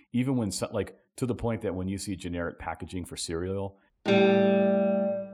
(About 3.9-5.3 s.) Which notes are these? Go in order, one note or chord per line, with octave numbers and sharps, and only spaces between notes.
A2 G3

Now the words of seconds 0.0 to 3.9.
Even when, so, like, to the point that when you see generic packaging for cereal,